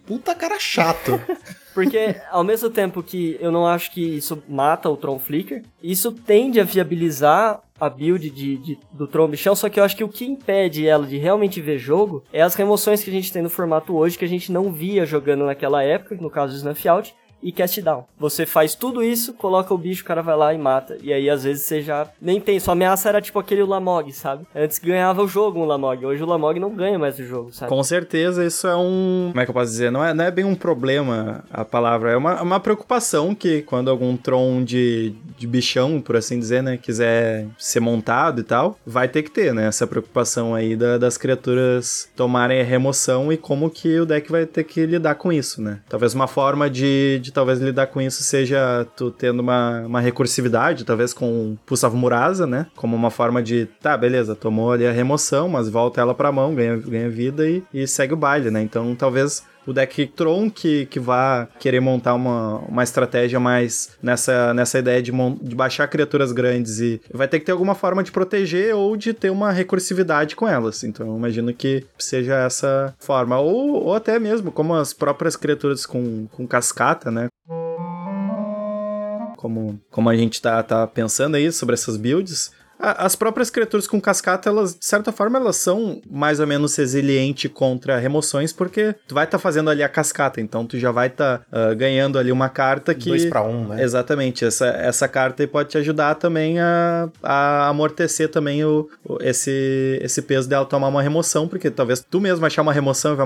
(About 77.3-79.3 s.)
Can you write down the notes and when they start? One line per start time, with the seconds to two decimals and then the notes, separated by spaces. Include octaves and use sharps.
77.48 E3
77.77 F3
78.06 G3
78.29 A3
78.36 G#3
79.19 A#3